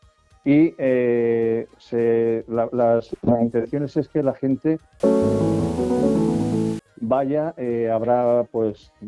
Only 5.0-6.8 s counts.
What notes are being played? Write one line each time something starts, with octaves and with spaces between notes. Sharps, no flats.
F#3 A3 C#4
G#1
E3
E2
F#3 B3
B3
D2
A3 C#4
E3 A3
B3
A1
B3
E3 A3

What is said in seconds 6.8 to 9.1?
vaya, eh, habrá pues